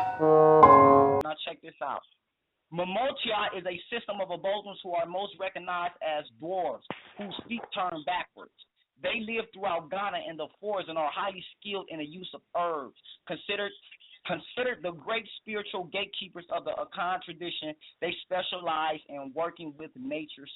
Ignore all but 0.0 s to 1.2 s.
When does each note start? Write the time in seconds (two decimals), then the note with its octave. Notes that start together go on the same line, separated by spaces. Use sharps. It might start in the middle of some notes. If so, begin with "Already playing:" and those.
Already playing: F#5 A#5
0.21 D#3
0.63 C#3 G#5 C6